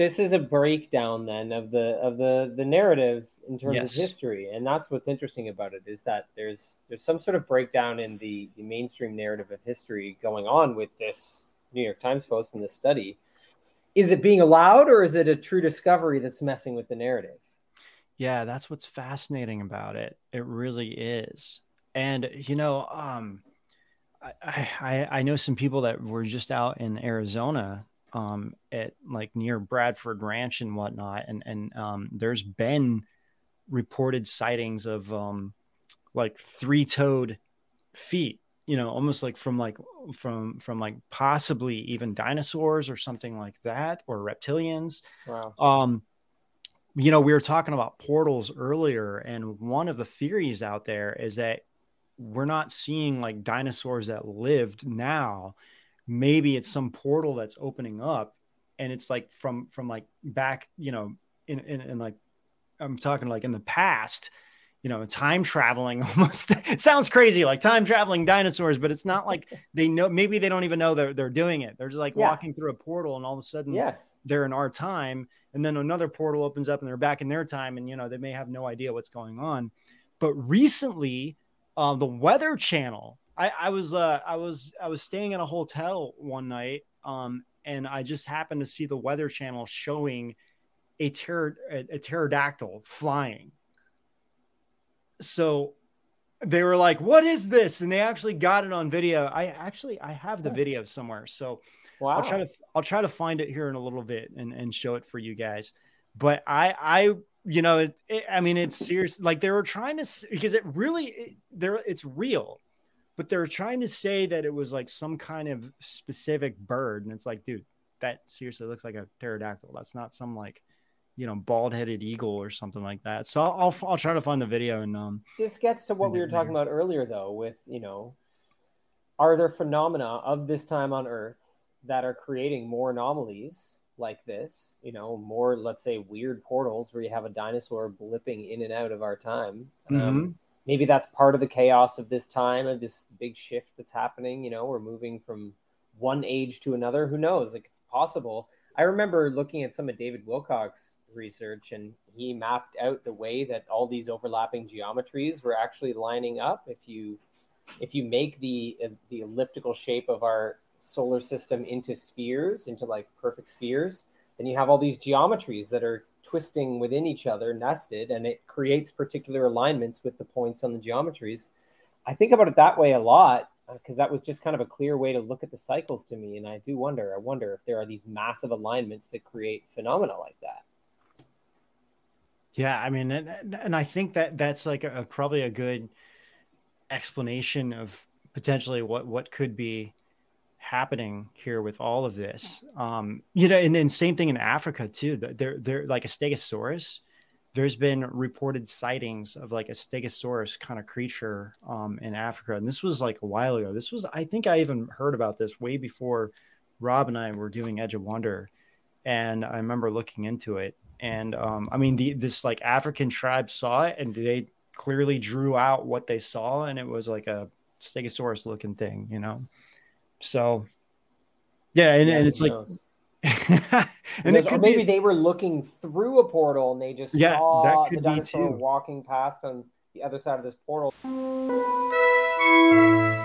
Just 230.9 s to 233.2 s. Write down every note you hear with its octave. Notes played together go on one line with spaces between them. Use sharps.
C4
B4
B4 E5
E4 C#6
A2 E5